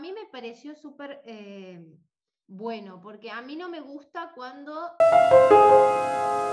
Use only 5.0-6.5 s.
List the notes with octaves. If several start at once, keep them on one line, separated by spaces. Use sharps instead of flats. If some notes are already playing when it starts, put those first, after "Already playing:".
Already playing: E5
F5
C5
G#4
C5